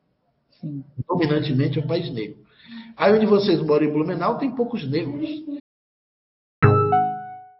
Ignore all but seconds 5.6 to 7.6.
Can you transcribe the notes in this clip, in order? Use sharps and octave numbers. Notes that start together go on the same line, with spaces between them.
G#2 C3 D#3 G#4 E6
F#5